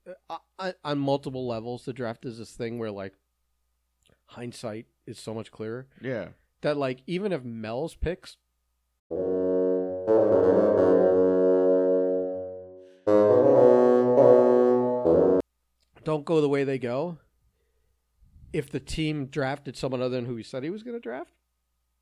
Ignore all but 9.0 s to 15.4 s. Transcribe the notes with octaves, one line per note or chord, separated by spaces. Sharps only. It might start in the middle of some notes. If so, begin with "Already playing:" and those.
E2
F#2
A2
G#2
F#2
F#2
G#2
F#2
F#2
G#2
B2
C#3
B2
C#3
B2
E2
F#2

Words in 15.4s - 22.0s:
don't go the way they go, if the team drafted someone other than who he said he was going to draft,